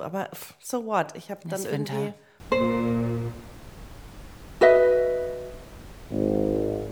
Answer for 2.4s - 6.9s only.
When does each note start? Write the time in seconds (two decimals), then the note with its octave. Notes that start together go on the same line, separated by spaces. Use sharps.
2.52 A#2 C5
4.61 F#4 B4 D#5 E5
6.11 G#1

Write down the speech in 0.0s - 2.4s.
Aber so what? Ich habe dann Das irgendwie. Winter.